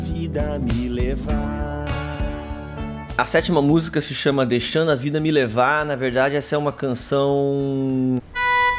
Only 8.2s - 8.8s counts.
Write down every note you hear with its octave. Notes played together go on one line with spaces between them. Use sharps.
B4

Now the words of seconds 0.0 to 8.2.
vida me levar. A sétima música se chama Deixando a Vida Me Levar. Na verdade, essa é uma canção